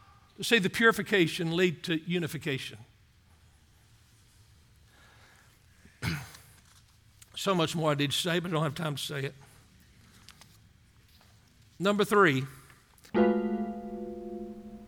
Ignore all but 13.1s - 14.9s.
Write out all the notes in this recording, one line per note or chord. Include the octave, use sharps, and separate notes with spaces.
G#3 A3 F4 F#4 B4 F5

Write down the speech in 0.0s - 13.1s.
to see the purification lead to unification. So much more I did say, but I don't have time to say it. Number three,